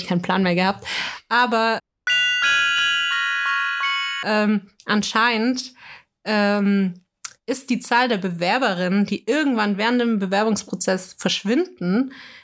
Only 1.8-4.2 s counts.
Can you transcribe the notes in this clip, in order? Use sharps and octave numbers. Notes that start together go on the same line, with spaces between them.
F#6 B6 F7
F6 G#6 D#7 F#7
F6 G#6 D#7 F#7
C#6 F6 A#6 F7
C#6 F6 A#6 F7
C#6 F#6 C#7 F#7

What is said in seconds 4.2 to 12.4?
ähm, anscheinend ähm, ist die Zahl der Bewerberinnen, die irgendwann während dem Bewerbungsprozess verschwinden,